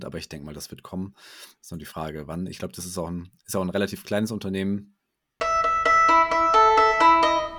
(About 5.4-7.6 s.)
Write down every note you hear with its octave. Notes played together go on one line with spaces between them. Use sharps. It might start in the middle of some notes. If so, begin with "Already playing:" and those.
E5
E5
E5
E4
E5
A4
E5
E4
D#5